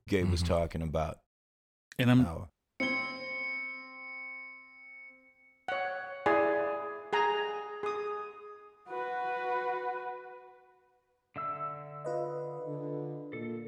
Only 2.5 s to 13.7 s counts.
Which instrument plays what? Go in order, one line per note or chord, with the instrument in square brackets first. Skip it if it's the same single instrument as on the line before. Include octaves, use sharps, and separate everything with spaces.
[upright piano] C4 G7 [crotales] C#7
[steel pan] C#5 F#5
E4 G#4 D5 G#5
G#4 G#5 A#5
G#4 D#6
[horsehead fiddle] F#4 B4
[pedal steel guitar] D3 E5 E6
[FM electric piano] F4 B4 D#5
[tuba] D3
[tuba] A#2 [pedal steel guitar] A4